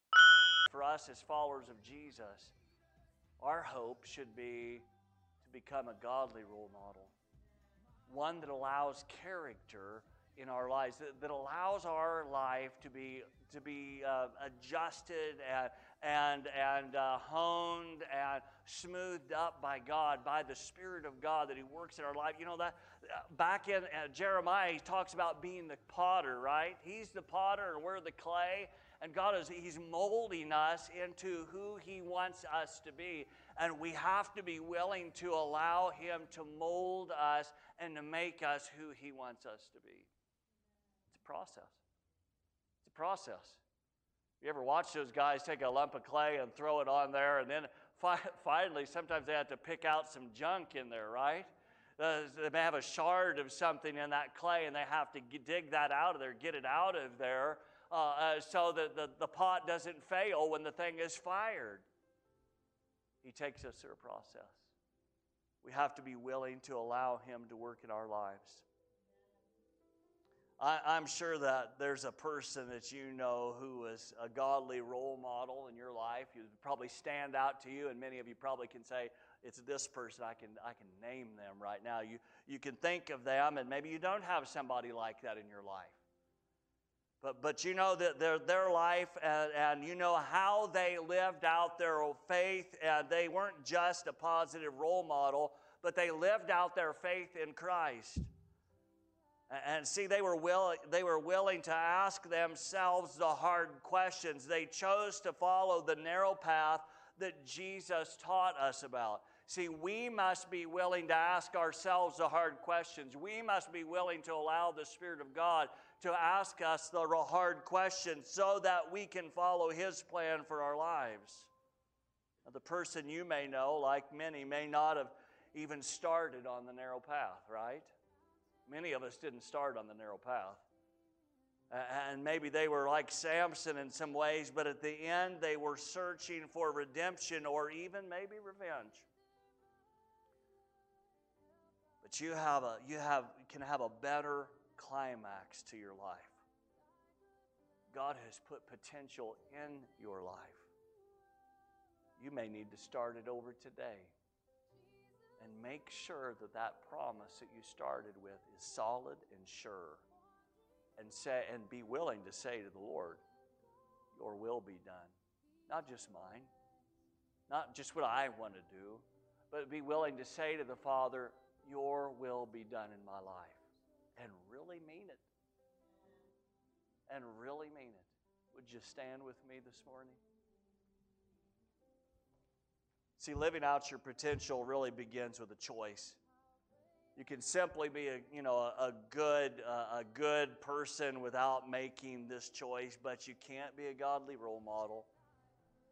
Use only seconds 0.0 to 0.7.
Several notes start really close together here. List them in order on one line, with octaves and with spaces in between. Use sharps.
E6 F#6 G7